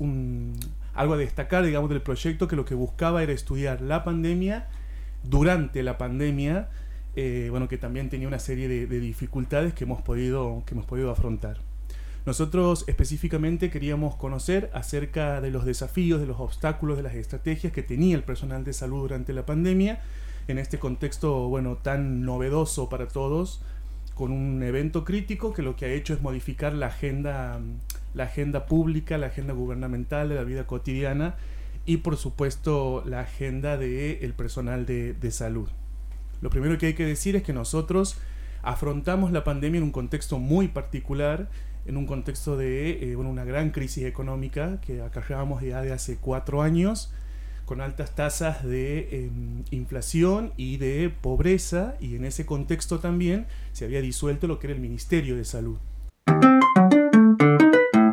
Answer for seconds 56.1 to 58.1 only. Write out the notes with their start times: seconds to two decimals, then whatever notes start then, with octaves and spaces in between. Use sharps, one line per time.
56.28 D#2
56.42 C4
56.61 C6
56.76 F#3
56.91 D4
57.13 A3
57.40 D3
57.60 D#4
57.73 B4
57.94 A2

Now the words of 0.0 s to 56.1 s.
un, algo a destacar, digamos, del proyecto, que lo que buscaba era estudiar la pandemia durante la pandemia, eh, bueno, que también tenía una serie de, dificultades que hemos, podido, que hemos podido afrontar. Nosotros específicamente queríamos conocer acerca de los desafíos, de los obstáculos, de las estrategias que tenía el personal de salud durante la pandemia, en este contexto, bueno, tan novedoso para todos, con un evento crítico que lo que ha hecho es modificar la agenda la agenda pública, la agenda gubernamental de la vida cotidiana y por supuesto la agenda del el personal de, salud. Lo primero que hay que decir es que nosotros afrontamos la pandemia en un contexto muy particular, en un contexto de eh, una gran crisis económica que acarreábamos ya de hace cuatro años, con altas tasas de em, inflación y de pobreza, y en ese contexto también se había disuelto lo que era el Ministerio de Salud.